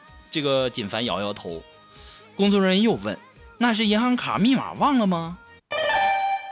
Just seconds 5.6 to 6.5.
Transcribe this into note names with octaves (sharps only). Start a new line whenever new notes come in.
D5
D#5
D5
A5
G5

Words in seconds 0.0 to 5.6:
这个锦凡摇摇头，工作人员又问：“那是银行卡密码忘了吗？”